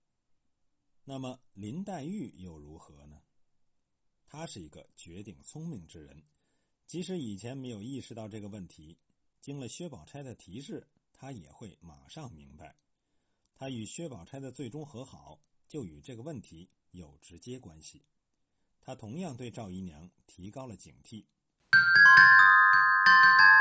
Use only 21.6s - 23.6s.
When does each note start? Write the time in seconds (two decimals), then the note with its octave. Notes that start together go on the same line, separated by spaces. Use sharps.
21.73 F6 G6
21.96 G#6
22.06 C6
22.17 G6 A6
22.39 D#6
22.73 G6
23.06 C6 G6 A6
23.23 G6
23.39 A5 G#6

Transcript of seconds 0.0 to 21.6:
那么林黛玉又如何呢？她是一个绝顶聪明之人，即使以前没有意识到这个问题，经了薛宝钗的提示，他也会马上明白。他与薛宝钗的最终和好，就与这个问题有直接关系。他同样对赵姨娘提高了警惕。